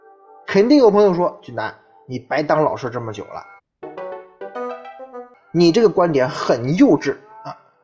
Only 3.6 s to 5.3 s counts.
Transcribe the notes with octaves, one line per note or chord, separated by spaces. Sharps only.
D#3 F#4 A4
F#3 G4 B4
F#4 A4
G3 G4 B4
B3 D#5 F#5
E5 G5
E5 G5
C4
B3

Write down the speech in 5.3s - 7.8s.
你这个观点很幼稚啊！